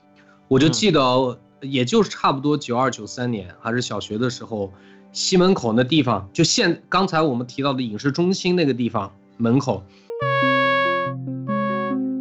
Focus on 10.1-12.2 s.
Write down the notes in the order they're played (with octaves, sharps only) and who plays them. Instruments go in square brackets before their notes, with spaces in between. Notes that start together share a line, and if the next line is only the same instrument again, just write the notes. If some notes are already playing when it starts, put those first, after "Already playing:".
Already playing: [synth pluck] A#4
[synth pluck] C3 [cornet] C#5
[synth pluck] C4
F3
F4
C3
C4
[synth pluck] G#3 [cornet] C#5
[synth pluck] F#4
C4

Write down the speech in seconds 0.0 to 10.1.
我就记得，也就是差不多九二九三年，还是小学的时候，西门口那地方，就现刚才我们提到的影视中心那个地方门口，